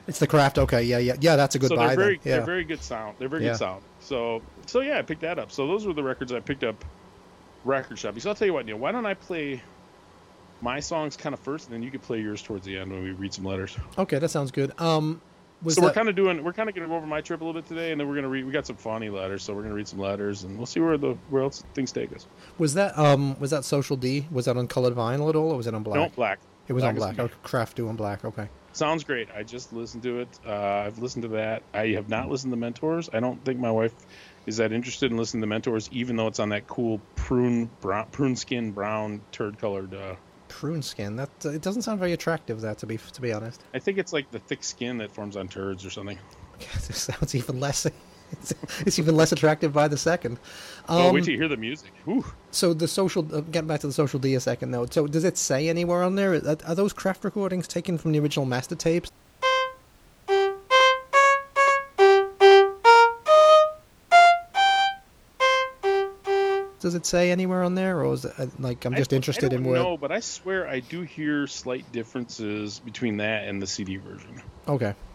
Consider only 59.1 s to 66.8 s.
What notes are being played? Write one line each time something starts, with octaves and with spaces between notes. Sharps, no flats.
C5
G4
C5
C#5
C#5
G4
G4
A#4
D#5
F5
G5
C5
G4
G4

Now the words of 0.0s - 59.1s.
It's the craft. Okay. Yeah. Yeah. Yeah. That's a good so buy. they're very. Yeah. they're very good sound. They're very Yeah. good sound. So so yeah, I picked that up. So those were the records I picked up. Record shopping. So I'll tell you what, Neil. Why don't I play my songs kind of first, and then you can play yours towards the end when we read some letters. Okay, that sounds good. Um, so that, we're kind of doing we're kind of going to go over my trip a little bit today, and then we're going to read. We got some funny letters, so we're going to read some letters, and we'll see where the where else things take us. was that um was that Social D? Was that on colored vinyl at all, or was it on black? No black. It was on is black. Oh, craft do on black. Okay. Sounds great. I just listened to it. Uh, I've listened to that. I have not listened to Mentors. I don't think my wife is that interested in listening to Mentors, even though it's on that cool prune brown, prune skin brown turd colored. Uh, Prune skin. That uh, it doesn't sound very attractive. That to be to be honest. I think it's like the thick skin that forms on turds or something. This sounds even less. It's, it's even less attractive by the second. oh, Um, wait till you hear the music. Whew. So the social, uh, getting back to the social D a second though. So does it say anywhere on there? Are, are those craft recordings taken from the original master tapes?